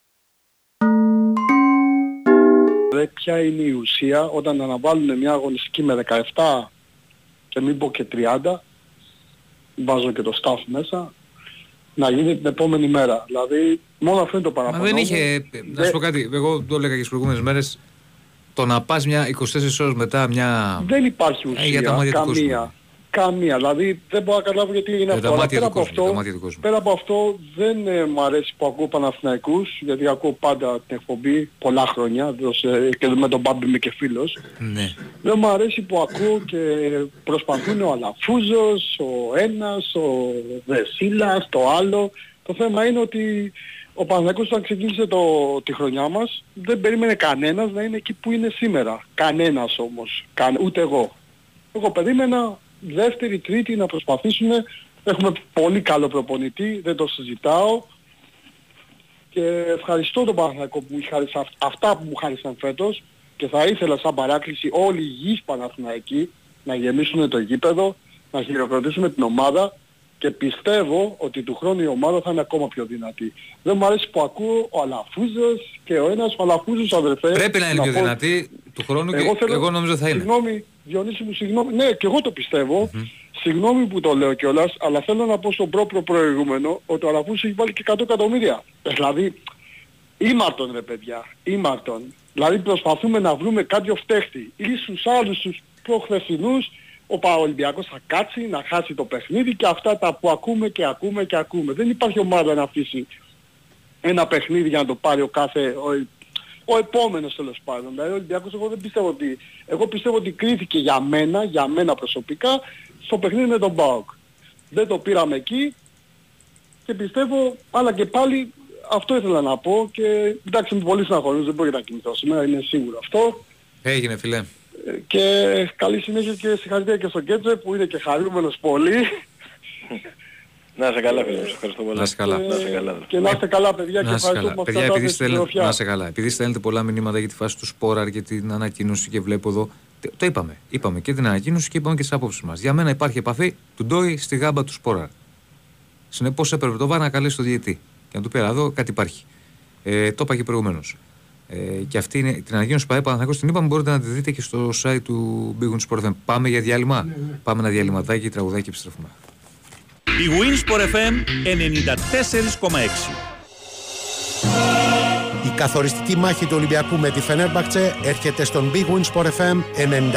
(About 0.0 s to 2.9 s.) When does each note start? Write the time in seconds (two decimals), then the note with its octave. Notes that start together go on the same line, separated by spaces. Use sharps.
0.81 A3
1.37 C6
1.49 C#4 C#7
2.26 B3 D#4 G4
2.68 G#4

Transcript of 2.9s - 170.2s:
Ρε, ποια είναι η ουσία όταν αναβάλουν μια αγωνιστική με 17 και μην πω και 30 βάζω και το staff μέσα να γίνει την επόμενη μέρα. Δηλαδή μόνο αυτό είναι το Μα παραπάνω. δεν μου. είχε. Να σου πω κάτι, εγώ το έλεγα και τι προηγούμενες μέρες. Το να πας μια 24 ώρες μετά μια. Δεν υπάρχει Ε, για τα ουσία, μάτια του κόσμου. καμία. Καμία. Δηλαδή δεν μπορώ να καταλάβω γιατί έγινε Για αυτό. τα Αλλά μάτια πέρα του από, κόσμου, για τα αυτό, μάτια του κόσμου. πέρα από αυτό δεν ε, μου αρέσει που ακούω Παναθηναϊκούς, γιατί ακούω πάντα την εκπομπή πολλά χρόνια δος, ε, και με τον Μπάμπη είμαι και φίλος. Ναι. Δεν μου αρέσει που ακούω και προσπαθούν ο Αλαφούζος, ο ένας, ο Δεσίλας, το άλλο. Το θέμα είναι ότι ο Παναθηναϊκός όταν ξεκίνησε το, τη χρονιά μας δεν περίμενε κανένας να είναι εκεί που είναι σήμερα. Κανένας όμως. Κα, ούτε εγώ. Εγώ περίμενα δεύτερη, τρίτη να προσπαθήσουν. Έχουμε πολύ καλό προπονητή, δεν το συζητάω. Και ευχαριστώ τον Παναθηναϊκό που μου χάρισε αυ- αυτά που μου χάρισαν φέτος και θα ήθελα σαν παράκληση όλοι οι υγιείς Παναθηναϊκοί να γεμίσουν το γήπεδο, να χειροκροτήσουμε την ομάδα και πιστεύω ότι του χρόνου η ομάδα θα είναι ακόμα πιο δυνατή. Δεν μου αρέσει που ακούω ο Αλαφούζος και ο ένας ο Αλαφούζος αδερφέ. Πρέπει να είναι πιο πω- δυνατή του χρόνου και εγώ νομίζω θα είναι. Συγγνώμη, Διονύση μου, συγγνώμη. Ναι, και εγώ το πιστευω Συγγνώμη που το λέω κιόλας, αλλά θέλω να πω στον πρόπρο προηγούμενο ότι ο Αλαφούζος έχει βάλει και 100 εκατομμύρια. Ε, Δηλαδή, ήμαρτον ρε παιδιά, ήμαρτον. Δηλαδή προσπαθούμε να βρούμε κάποιο φταίχτη. Ή στους άλλους τους προχθεσινούς ο Παολυμπιακός θα κάτσει να χάσει το παιχνίδι και αυτά τα που ακούμε και ακούμε και ακούμε. Δεν υπάρχει ομάδα να αφήσει ένα παιχνίδι για να το πάρει ο κάθε, ο, ο επόμενος τέλος πάντων. Δηλαδή ο Ολυμπιακός εγώ δεν πιστεύω ότι, εγώ πιστεύω ότι κρίθηκε για μένα, για μένα προσωπικά, στο παιχνίδι με τον ΠΑΟΚ. Δεν το πήραμε εκεί και πιστεύω, αλλά και πάλι αυτό ήθελα να πω και εντάξει είμαι πολύ συναχωρημένος, δεν μπορεί να κοιμηθώ σήμερα, είναι σίγουρο αυτό. Έγινε φίλε. Ε, Και καλή συνέχεια και συγχαρητήρια και στον Κέτζε που είναι και χαρούμενος πολύ. Να είσαι καλά φίλε, ευχαριστώ πολύ. Να είσαι καλά. Να είσαι καλά. Και να είστε καλά παιδιά και Να είσαι ευχαριστώ καλά. που μας Παιδιά, επειδή κρατάτε στην στέλνετε, τροφιά. να είσαι καλά. Επειδή στέλνετε πολλά μηνύματα για τη φάση του Σπόραρ και την ανακοίνωση και βλέπω εδώ. τε- Το είπαμε. Είπαμε και την ανακοίνωση και είπαμε και τις απόψεις μας. Για μένα υπάρχει επαφή του Ντόι στη γάμπα του Σπόραρ. Συνεπώς έπρεπε το βάρο να καλέσει το διαιτή. Και να του πει, «Έλα, εδώ κάτι υπάρχει. Ε, το είπα και προηγουμένως. Ε, και αυτή είναι την ανακοίνωση που πάει Παναθηναϊκός, την είπαμε μπορείτε να τη δείτε και στο site του Big Win Sport FM. Πάμε για διάλειμμα; Πάμε ένα διαλυματάκι, τραγουδάκι και επιστρέφουμε. Η Winsport FM 94,6. Η καθοριστική μάχη του Ολυμπιακού με τη Φενέρμπαχτσε έρχεται στον Big Win Sport FM